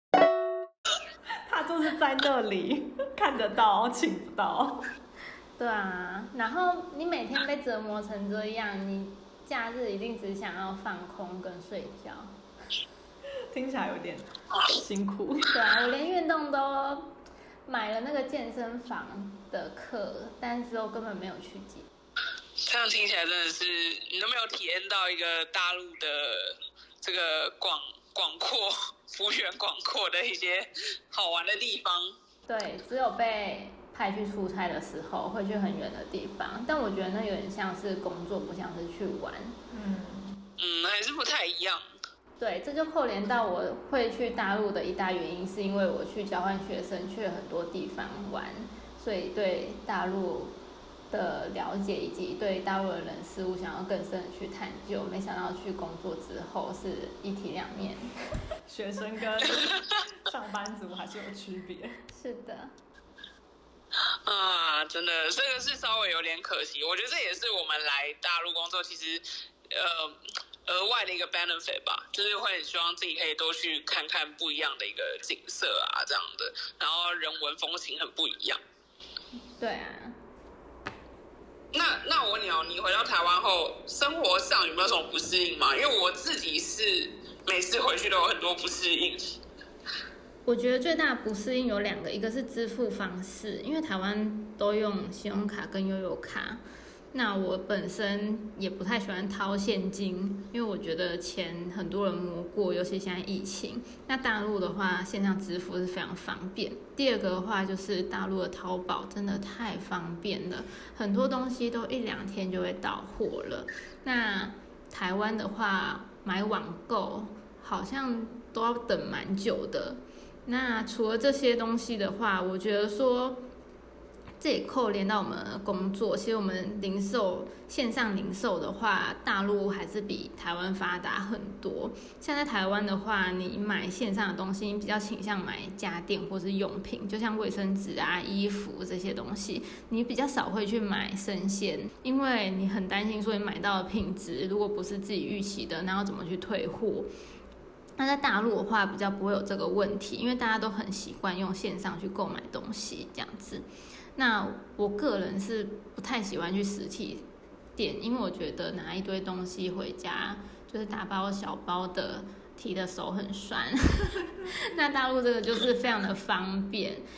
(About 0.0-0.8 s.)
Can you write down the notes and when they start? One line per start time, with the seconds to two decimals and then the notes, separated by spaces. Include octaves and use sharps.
0.14 F#5
0.17 F#4
0.21 E5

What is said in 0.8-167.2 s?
他就是在那里看得到，请不到。对啊，然后你每天被折磨成这样，你假日一定只想要放空跟睡觉。听起来有点辛苦。对啊，我连运动都买了那个健身房的课，但是我根本没有去接。这样听起来真的是，你都没有体验到一个大陆的这个广广阔、幅员广阔的一些好玩的地方。对，只有被派去出差的时候会去很远的地方，但我觉得那有点像是工作，不像是去玩。嗯，嗯，还是不太一样。对，这就扣连到我会去大陆的一大原因，是因为我去交换学生，去了很多地方玩，所以对大陆的了解以及对大陆的人事物想要更深的去探究。没想到去工作之后是一体两面。学生跟上班族还是有区别。是的，啊，真的，这个是稍微有点可惜。我觉得这也是我们来大陆工作，其实 呃额外的一个 benefit 吧，就是会很希望自己可以多去看看不一样的一个景色啊，这样的，然后人文风情很不一样。对啊。那那我问你哦，你回到台湾后，生活上有没有什么不适应吗？因为我自己是每次回去都有很多不适应。我觉得最大的不适应有两个，一个是支付方式，因为台湾都用信用卡跟悠游卡，那我本身也不太喜欢掏现金，因为我觉得钱很多人摸过，尤其现在疫情。那大陆的话，线上支付是非常方便。第二个的话，就是大陆的淘宝真的太方便了，很多东西都一两天就会到货了。那台湾的话，买网购好像都要等蛮久的。那除了这些东西的话，我觉得说，这也扣连到我们工作。其实我们零售线上零售的话，大陆还是比台湾发达很多。像在台湾的话，你买线上的东西，你比较倾向买家电或是用品，就像卫生纸啊、衣服这些东西，你比较少会去买生鲜，因为你很担心说你买到的品质如果不是自己预期的，那要怎么去退货？那在大陆的话，比较不会有这个问题，因为大家都很习惯用线上去购买东西这样子。那我个人是不太喜欢去实体店，因为我觉得拿一堆东西回家就是大包小包的，提的手很酸。那大陆这个就是非常的方便。